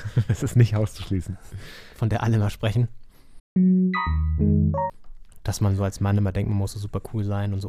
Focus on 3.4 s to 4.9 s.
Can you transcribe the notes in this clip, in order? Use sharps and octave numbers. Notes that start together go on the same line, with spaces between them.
F#3
A#5 B5 C#6 D#6 B6
D#2
F2 D#3 G#3
C#5 A#5